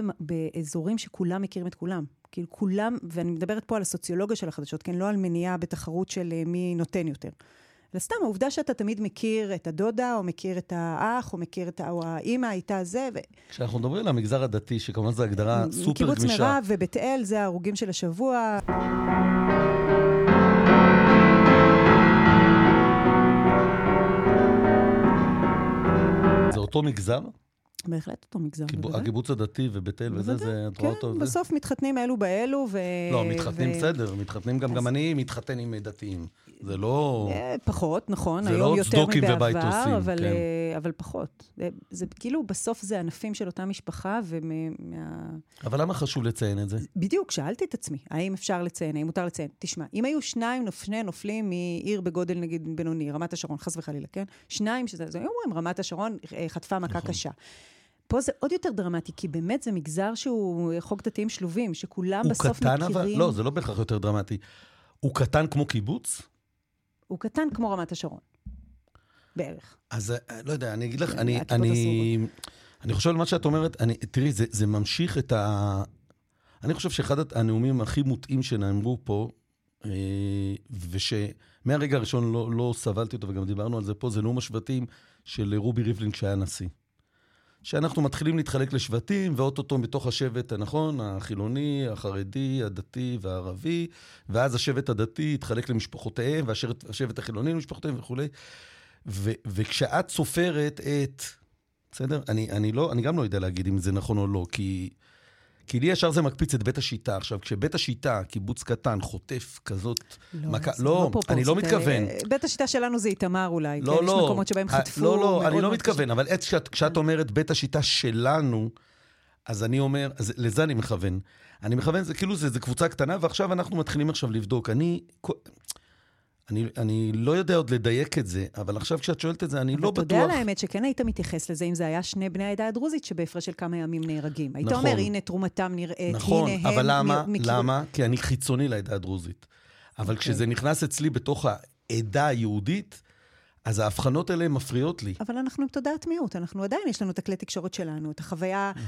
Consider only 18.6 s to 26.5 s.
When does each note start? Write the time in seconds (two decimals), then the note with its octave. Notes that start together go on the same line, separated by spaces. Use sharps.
18.68 B1 B2 F#3
19.08 B1 B2 F#3
19.47 D#3 G3 D#4
19.87 D#3 G3 D#4
20.27 G1 F#2 F#3 A3 C4
20.66 G1 F#2 F#3 A3 C4
21.07 F#2 D#3 A3 C4 E4
21.46 F#2 D#3 A3 C4 E4
21.86 B1 A2 E3
22.26 B1 A2 E3
22.65 B2 F#3 B3
23.05 B2 F#3 B3
23.45 G1 G2 F#3
23.85 G1 G2 F#3
24.25 A2 G3 B3 D#4 F#4
24.63 A2 G3 B3 D#4 F#4
25.04 F#2 D#3 F#3 B3
25.43 F#2 D#3 F#3 B3
25.83 F#1 F#2 E3 G3
26.23 F#1 F#2 E3 G3